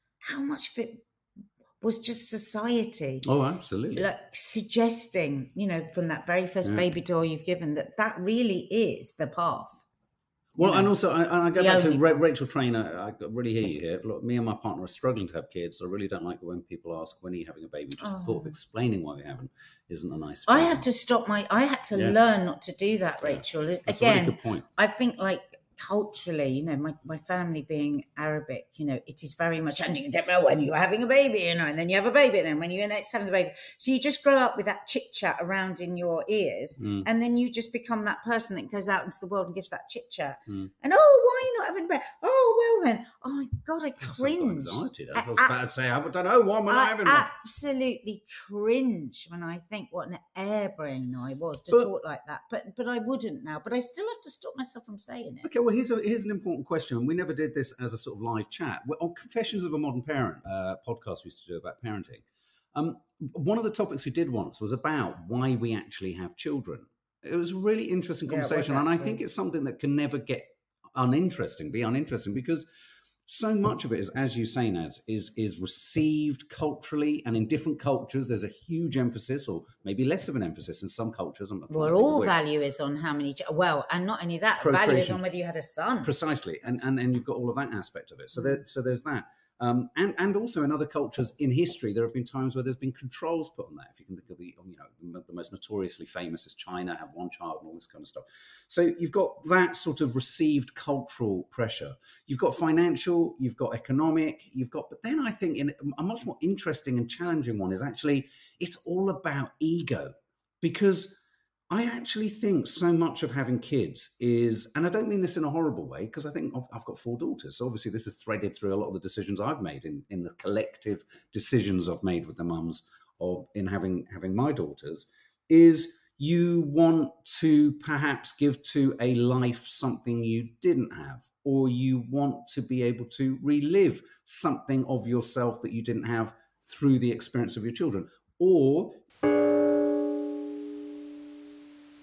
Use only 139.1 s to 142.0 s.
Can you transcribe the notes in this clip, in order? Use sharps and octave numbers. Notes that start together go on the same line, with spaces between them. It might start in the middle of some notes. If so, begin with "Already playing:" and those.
D4 G#4 C#5